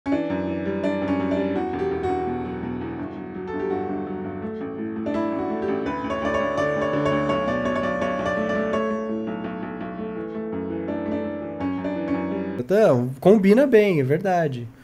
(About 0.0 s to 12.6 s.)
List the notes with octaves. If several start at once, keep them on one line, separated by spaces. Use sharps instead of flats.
C#4
E3 D4
F#2
E3
G3
G3 D4
F#2
C#4
F#2
D4
G3
E2 F#4
E1
G4
E1
F#4
E1
B2
F#3
B2
E2
G1
F#3
F#3
A4
G1
G4
G2 F#4
G1
F#3
G2
A3
A1
A2
A2
D4
A2 E4
A1
F#4
A3
G4
A1
D2 B4
D2
C#5
D2 D5
C#5
D2
D3 D5
D2
C#5
D3
C#5
D2
B1 C#5
B2 D5
B2 C#5
C#5
B1 D5
B1 C#5
B1
D5
A3
D5
A3
A3 C#5
A3
A2
B1
B1
B1
B1
A3
E3
A3
F#2
E3
A3 D4
A3
D4
A3
E3
F#2 C#4
F#2
D4
E3
C#4
F#2
G3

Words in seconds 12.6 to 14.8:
Então, combina bem, é verdade.